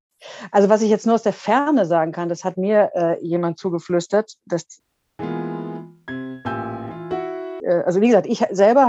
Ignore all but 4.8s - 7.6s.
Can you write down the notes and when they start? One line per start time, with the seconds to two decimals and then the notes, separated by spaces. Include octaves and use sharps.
5.19 E3 G#3 A#3 B3 F4
6.08 C3 G#6
6.45 A1 A#2 G4 G#5 E6 G6
6.88 E3 F4
7.11 E4 F#4 F#5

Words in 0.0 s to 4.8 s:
Also was ich jetzt nur aus der Ferne sagen kann, das hat mir äh, jemand zugeflüstert. Dass,